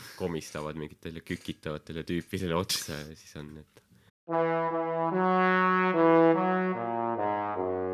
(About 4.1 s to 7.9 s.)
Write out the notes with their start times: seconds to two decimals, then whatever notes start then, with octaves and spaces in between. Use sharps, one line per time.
4.29 E3
4.70 E3
5.11 F#3
5.93 E3
6.33 F#3
6.74 A#2
7.15 G#2
7.56 F#2